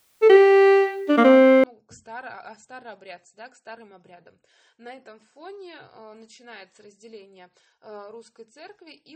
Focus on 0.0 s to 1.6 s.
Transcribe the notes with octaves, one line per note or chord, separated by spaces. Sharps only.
A4
G4
D4
A#3
C4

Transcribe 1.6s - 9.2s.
ну, к старо, а, старообрядцы, да, к старым обрядам. На этом фоне э, начинается разделение э, русской церкви и